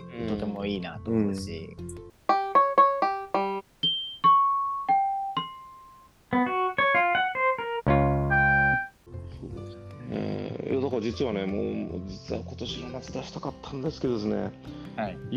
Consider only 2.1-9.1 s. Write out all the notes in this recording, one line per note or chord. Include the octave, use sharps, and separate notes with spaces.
G4
C#5
C#5
G4
G3
G7
C#6
G5
C6
B3
F#4
C#5
F4
F#5
C5
A#4
C#2 C#4 F4
G5